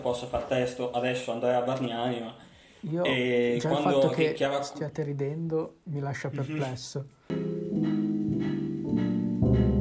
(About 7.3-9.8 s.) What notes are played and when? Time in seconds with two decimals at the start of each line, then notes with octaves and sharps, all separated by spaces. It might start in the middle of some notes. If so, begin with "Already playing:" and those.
Already playing: E3 G3 C4 F4 G#4
7.72 D#3 G#3 B3 E4
8.28 D2 D3 G3 B3 E4
8.84 A#2 F#3 A3 D4
9.42 C#2 B2 G3 C4 F4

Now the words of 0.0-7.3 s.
possa fare testo adesso Andrea Bargnani, ma io e già il fatto che chiama... stiate ridendo mi lascia mhm. perplesso.